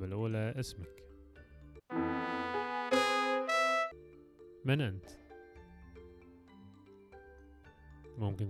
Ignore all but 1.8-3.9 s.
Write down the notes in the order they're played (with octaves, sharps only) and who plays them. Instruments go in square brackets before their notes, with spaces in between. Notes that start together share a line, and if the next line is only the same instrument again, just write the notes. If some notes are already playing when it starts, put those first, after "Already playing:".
[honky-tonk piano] F2 E3 [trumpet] B3
[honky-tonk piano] G#4
[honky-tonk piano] C4 B4 D#6 [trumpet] G#4
[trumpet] E5